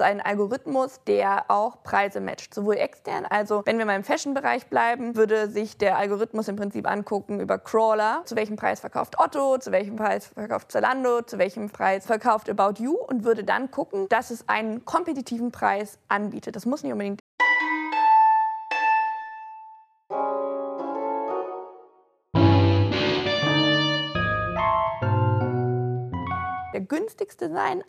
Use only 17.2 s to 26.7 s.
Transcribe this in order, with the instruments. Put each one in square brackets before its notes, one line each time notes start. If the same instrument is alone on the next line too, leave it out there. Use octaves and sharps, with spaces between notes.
[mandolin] B5
D#4
A5
A5
[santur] G3 G#3 C#4
C#4 E4 F4 C5
A4
F#4 A#4 D#5
[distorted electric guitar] C2 G2 [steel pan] E3 C#4
[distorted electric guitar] D4 F#4
D5
[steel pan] D3 D#4
[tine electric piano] G#1 D#2 F3 D#5 D#6 G#6
E5 A5 A#5 C6 C#6
G#2 B2 C5 A5 F6
B2 F#5
F2 B5
F#5 C#6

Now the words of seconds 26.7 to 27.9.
der günstigste sein,